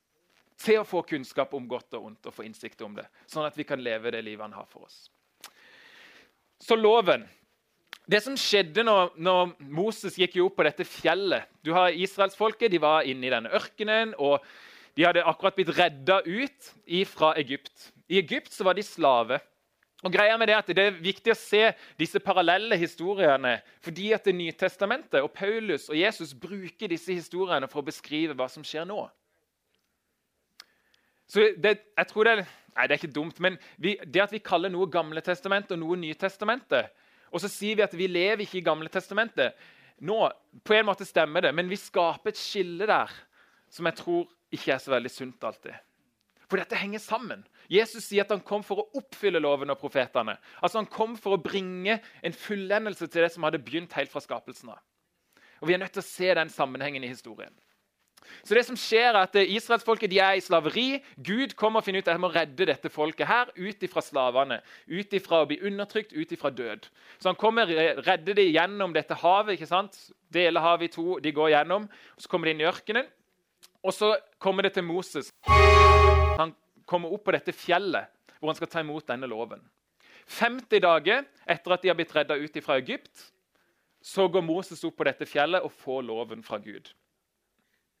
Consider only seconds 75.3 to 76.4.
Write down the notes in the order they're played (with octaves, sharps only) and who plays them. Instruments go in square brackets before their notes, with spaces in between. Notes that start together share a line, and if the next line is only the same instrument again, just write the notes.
[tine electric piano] D#2 B2 [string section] G4 G#4 D#5 [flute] C#6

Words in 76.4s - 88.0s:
Han kommer opp på dette fjellet hvor han skal ta imot denne loven. 50 dager etter at de har blitt redda ut fra Egypt, så går Moses opp på dette fjellet og får loven fra Gud.